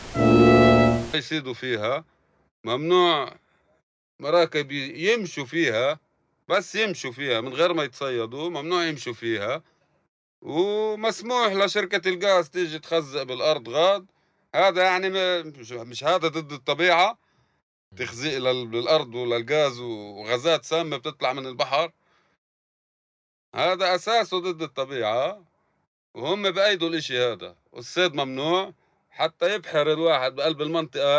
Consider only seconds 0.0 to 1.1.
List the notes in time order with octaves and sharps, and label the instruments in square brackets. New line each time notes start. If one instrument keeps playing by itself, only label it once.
[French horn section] D2 A#2 [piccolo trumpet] E5